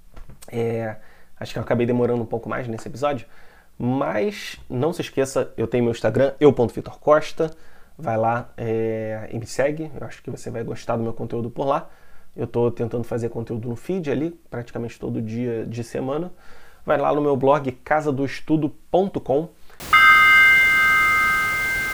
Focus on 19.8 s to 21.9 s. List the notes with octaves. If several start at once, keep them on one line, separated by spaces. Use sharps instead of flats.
D#6 E6 G6 C7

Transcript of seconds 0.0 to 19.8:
É, acho que eu acabei demorando um pouco mais nesse episódio, mas não se esqueça, eu tenho meu Instagram, eu.vitorcosta, vai lá é, e me segue, eu acho que você vai gostar do meu conteúdo por lá. Eu estou tentando fazer conteúdo no feed ali, praticamente todo dia de semana. Vai lá no meu blog casadoestudo.com,